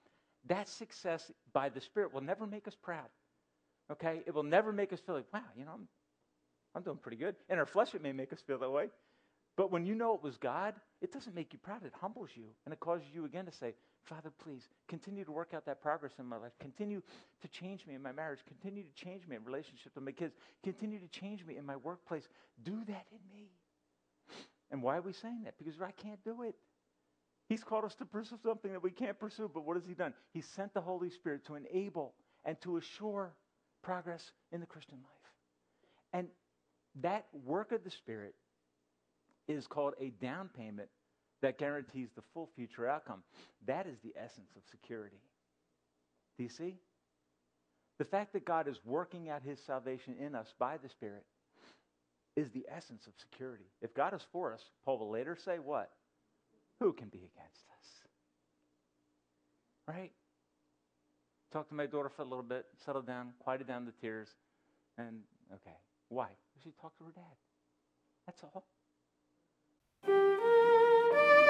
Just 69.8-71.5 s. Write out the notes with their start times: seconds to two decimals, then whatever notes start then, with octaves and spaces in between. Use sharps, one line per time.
70.05 G4
70.41 A#4
71.14 D5